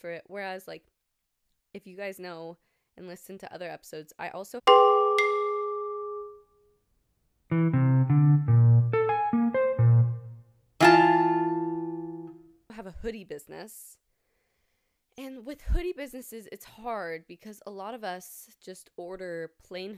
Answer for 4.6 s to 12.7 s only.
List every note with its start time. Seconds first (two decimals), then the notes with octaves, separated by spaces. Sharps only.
4.67 G#4 B4 G5 C6 D6
5.19 C7
7.51 E3
7.73 C3
8.10 D3
8.48 A#2
8.93 A4
9.09 G#5
9.33 A#3
9.54 C5
9.79 A#2
10.80 E3 F4 A5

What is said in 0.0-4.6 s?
for it. Whereas, like, if you guys know and listen to other episodes, I also